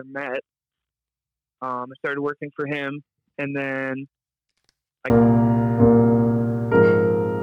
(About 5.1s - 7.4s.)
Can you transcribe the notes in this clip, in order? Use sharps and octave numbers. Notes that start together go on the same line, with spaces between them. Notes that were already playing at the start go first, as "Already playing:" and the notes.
Already playing: C2 A#2 A#3 A#4
C2 A#2 A#3
G#2 F3 C4 A#4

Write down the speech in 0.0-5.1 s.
met. Um, I started working for him, and then I